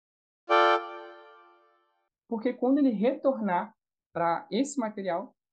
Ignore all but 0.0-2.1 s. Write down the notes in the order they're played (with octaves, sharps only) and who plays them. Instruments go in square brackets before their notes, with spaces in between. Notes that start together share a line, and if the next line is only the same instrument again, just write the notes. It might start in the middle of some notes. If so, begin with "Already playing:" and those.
[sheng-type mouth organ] F4 A4 D5 G5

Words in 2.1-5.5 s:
Porque quando ele retornar para esse material,